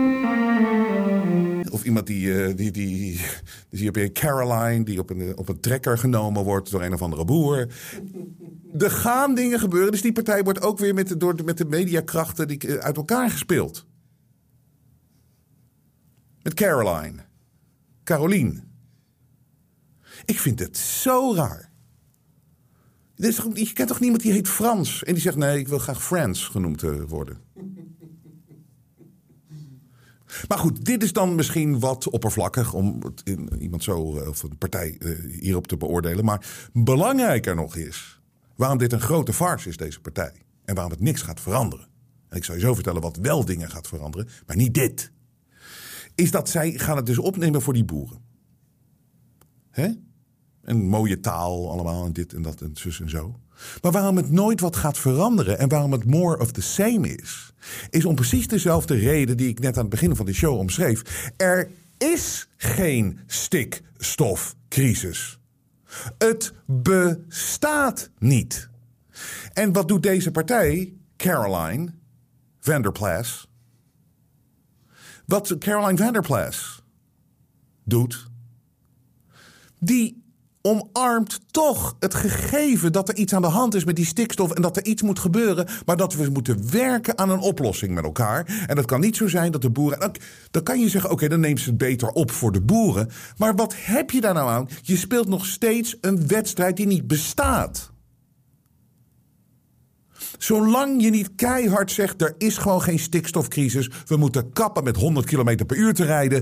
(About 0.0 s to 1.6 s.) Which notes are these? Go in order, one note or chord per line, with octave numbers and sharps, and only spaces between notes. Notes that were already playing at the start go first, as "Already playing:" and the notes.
Already playing: C4
A#3
A3
G3
F3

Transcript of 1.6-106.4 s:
Of iemand die, die, die, die, je op Caroline, die op een, op een trekker genomen wordt door een of andere boer. Er gaan dingen gebeuren. Dus die partij wordt ook weer met de, door, met de mediakrachten die, uit elkaar gespeeld. Met Caroline. Carolien. Ik vind het zo raar. Je kent toch niemand die heet Frans en die zegt nee, ik wil graag Frans genoemd eh, worden. Maar goed, dit is dan misschien wat oppervlakkig om iemand zo eh, of een partij eh, hierop te beoordelen. Maar belangrijker nog is waarom dit een grote farce is, deze partij. En waarom het niks gaat veranderen. En ik zal je zo vertellen wat wel dingen gaat veranderen, maar niet dit is dat zij gaan het dus opnemen voor die boeren. Hè? Een mooie taal allemaal en dit en dat en zus en zo. Maar waarom het nooit wat gaat veranderen en waarom het more of the same is, is om precies dezelfde reden die ik net aan het begin van de show omschreef. Er is geen stikstofcrisis. Het bestaat niet. En wat doet deze partij, Caroline Vanderplas, wat Caroline Vanderplas doet, die omarmt toch het gegeven dat er iets aan de hand is met die stikstof en dat er iets moet gebeuren, maar dat we moeten werken aan een oplossing met elkaar. En dat kan niet zo zijn dat de boeren. Dan kan je zeggen: oké, dan neemt ze het beter op voor de boeren. Maar wat heb je daar nou aan? Je speelt nog steeds een wedstrijd die niet bestaat. Zolang je niet keihard zegt, er is gewoon geen stikstofcrisis. We moeten kappen met 100 km per uur te rijden.